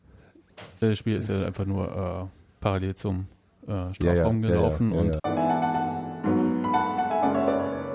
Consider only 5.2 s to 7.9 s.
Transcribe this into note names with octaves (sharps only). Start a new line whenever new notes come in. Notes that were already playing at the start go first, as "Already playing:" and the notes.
G#2 E3 B3 D5 F#5
E5 G#5
F#5 A5
F#5 A5
F#5 A5
G#2 F#3 B3
B5
F#5 A5
F#5 A5
E5 G#5
F#1 F#2 C#3 G#3 D5 F#5
C#5 E5
B4 D5
C#5
C#5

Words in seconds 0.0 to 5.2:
Das Spiel ist ja einfach nur äh, parallel zum äh, Strafraum Ja, ja, gelaufen ja, ja, und ja.